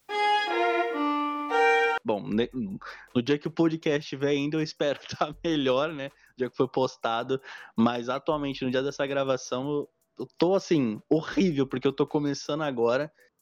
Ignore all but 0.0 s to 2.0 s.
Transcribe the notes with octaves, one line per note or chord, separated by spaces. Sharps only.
G#4 G#5
F4 A#4
D4
A#4 G5